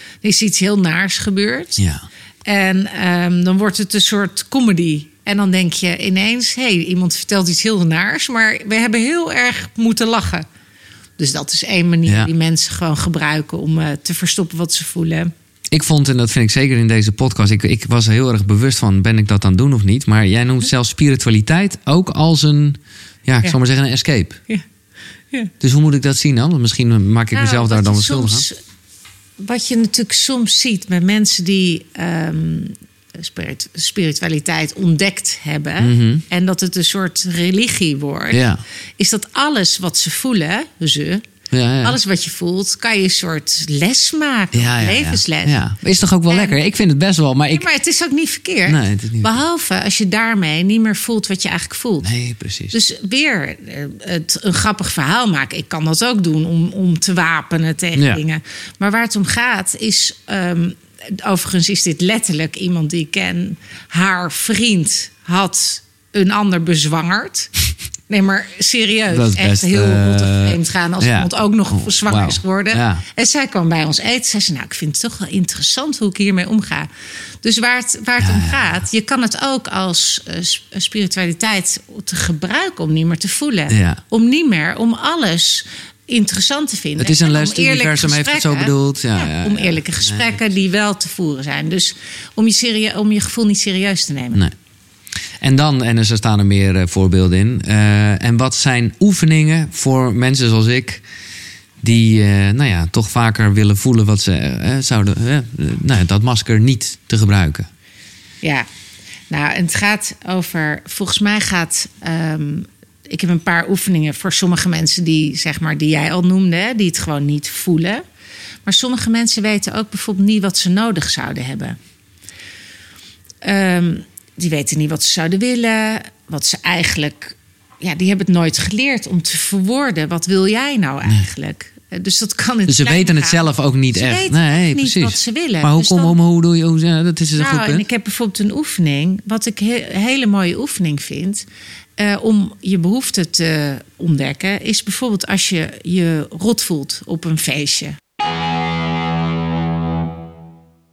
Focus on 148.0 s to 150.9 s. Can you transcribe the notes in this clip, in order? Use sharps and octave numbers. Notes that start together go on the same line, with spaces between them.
E2 G#4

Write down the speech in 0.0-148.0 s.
is iets heel naars gebeurd. Ja. En ehm, dan wordt het een soort comedy. En dan denk je ineens, hé, hey, iemand vertelt iets heel naars, maar we hebben heel erg moeten lachen. Dus dat is één manier Ja. die mensen gewoon gebruiken om eh, te verstoppen wat ze voelen. Ik vond, en dat vind ik zeker in deze podcast, ik, ik was er heel erg bewust van, ben ik dat aan het doen of niet? Maar jij noemt zelfs spiritualiteit ook als een, ja, ik Ja. zal maar zeggen, een escape. Ja. Ja. Dus hoe moet ik dat zien dan? Want misschien maak ik Nou, mezelf daar dan wat schuldig aan. Wat je natuurlijk soms ziet met mensen die ehm, spirit- spiritualiteit ontdekt hebben... Mhm. en dat het een soort religie wordt... Ja. is dat alles wat ze voelen, ze... Ja, ja. alles wat je voelt, kan je een soort les maken. ja, levensles. Is toch ook wel En- lekker? Ik vind het best wel, maar ik... maar het is ook niet verkeerd. Nee, het is niet Behalve als je daarmee niet meer voelt wat je eigenlijk voelt. Nee, precies. Dus weer eh, het, een grappig verhaal maken. Ik kan dat ook doen om, om te wapenen tegen dingen. Maar waar het om gaat is... ehm, overigens is dit letterlijk iemand die ik ken. Haar vriend had een ander bezwangerd. Nee, maar serieus. Dat is echt best, heel eh, rot vreemd gaan als iemand ook nog Oh, zwanger is geworden. En zij kwam bij ons eten. Zij zei, nou, ik vind het toch wel interessant hoe ik hiermee omga. Dus waar het, waar het om gaat, je kan het ook als eh, sp- spiritualiteit te gebruiken om niet meer te voelen. Ja. Om niet meer, om alles interessant te vinden. Het is een les, het universum heeft het zo bedoeld. Ja, ja, om eerlijke gesprekken die wel te voeren zijn. Dus om je, serie- om je gevoel niet serieus te nemen. Nee. En dan, en er staan er meer eh, voorbeelden in. Eh, en wat zijn oefeningen voor mensen zoals ik... die eh, nou ja, toch vaker willen voelen wat ze zouden... nou dat masker niet te gebruiken. Ja, nou, het gaat over. Volgens mij gaat. ehm, ik heb een paar oefeningen voor sommige mensen die, zeg maar, die jij al noemde, die het gewoon niet voelen. Maar sommige mensen weten ook bijvoorbeeld niet wat ze nodig zouden hebben. Ehm, die weten niet wat ze zouden willen, wat ze eigenlijk. Ja, die hebben het nooit geleerd om te verwoorden. Wat wil jij nou eigenlijk? Eh, Dus dat kan in Dus ze weten het zelf ook niet Ze echt. weten nee, niet precies. wat ze willen. Maar hoe, Dus kom, dan- hoe, hoe doe je... Hoe, ja, dat is dus een goed Nou, en ik heb bijvoorbeeld een oefening, wat ik he- een hele mooie oefening vind. Eh, om je behoeften te ontdekken, is bijvoorbeeld als je je rot voelt op een feestje.